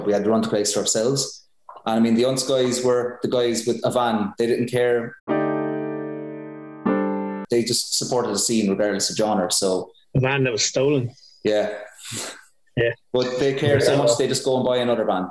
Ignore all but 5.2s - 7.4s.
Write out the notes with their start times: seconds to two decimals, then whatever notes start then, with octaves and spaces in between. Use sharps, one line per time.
5.27 D3 A3 D#4 G4 D5
6.85 G3 D4 A4 C5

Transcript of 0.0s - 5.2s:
We had to run the place to ourselves. And I mean, the Unts guys were the guys with a van. They didn't care.